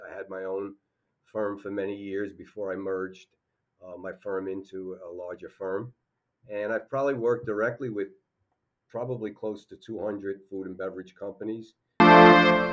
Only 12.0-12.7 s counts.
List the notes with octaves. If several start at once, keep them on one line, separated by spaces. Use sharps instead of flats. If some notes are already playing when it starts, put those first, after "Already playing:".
Already playing: F3 A3 D4 C5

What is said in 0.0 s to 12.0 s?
I had my own firm for many years before I merged uh, my firm into a larger firm. And I've probably worked directly with probably close to 200 food and beverage companies